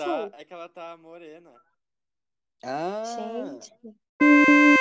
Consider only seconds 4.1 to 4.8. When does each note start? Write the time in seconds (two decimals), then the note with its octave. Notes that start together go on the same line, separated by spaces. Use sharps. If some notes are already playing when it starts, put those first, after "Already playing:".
4.21 D4 C5
4.48 D4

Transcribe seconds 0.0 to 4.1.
Tá, é que ela tá morena. Ah, Gente.